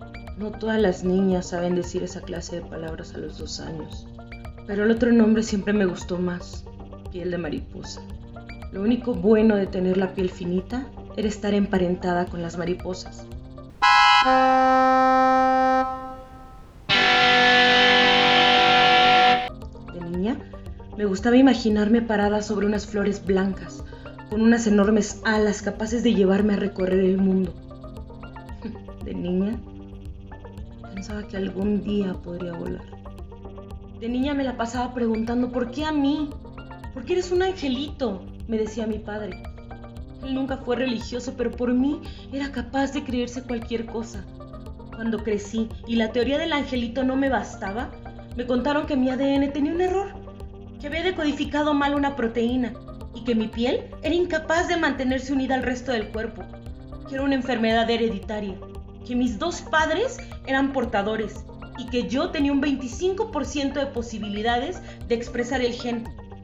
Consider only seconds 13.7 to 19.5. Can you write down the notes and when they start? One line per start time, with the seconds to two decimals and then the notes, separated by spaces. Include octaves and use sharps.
13.83 G#5 B5 C6 E6 F#6
14.25 C4
16.89 G3 B3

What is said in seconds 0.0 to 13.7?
No todas las niñas saben decir esa clase de palabras a los dos años. Pero el otro nombre siempre me gustó más, piel de mariposa. Lo único bueno de tener la piel finita era estar emparentada con las mariposas.